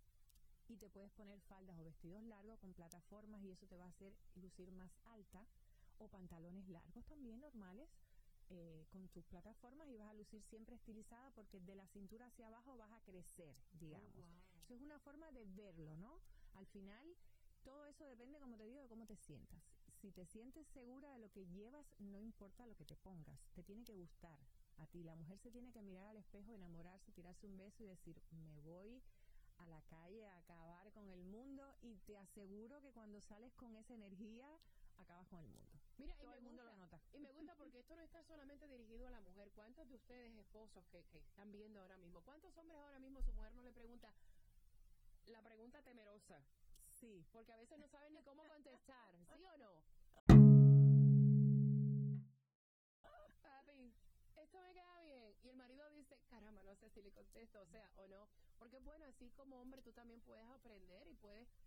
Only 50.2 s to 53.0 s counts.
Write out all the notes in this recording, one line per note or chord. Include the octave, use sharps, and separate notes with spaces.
C#3 G#3